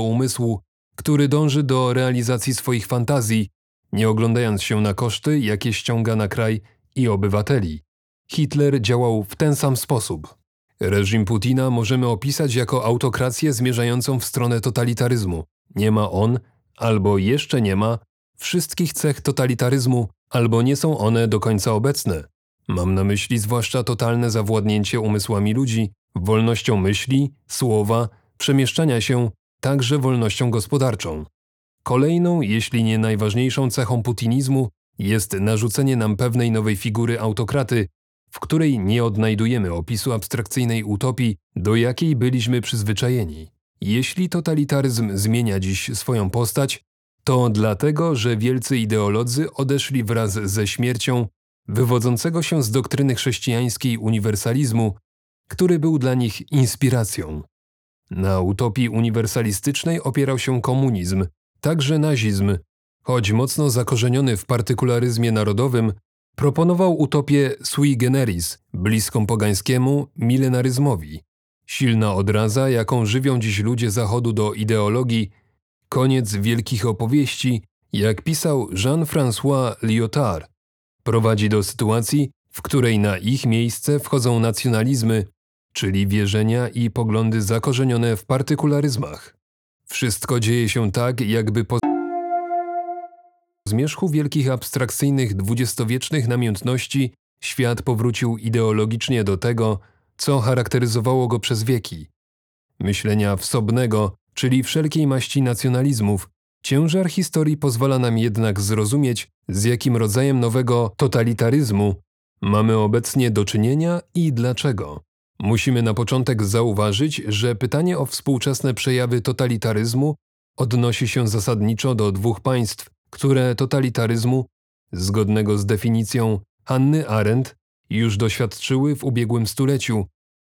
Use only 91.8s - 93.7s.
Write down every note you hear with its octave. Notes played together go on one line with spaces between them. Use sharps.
D4 F4 F5 F#5 A5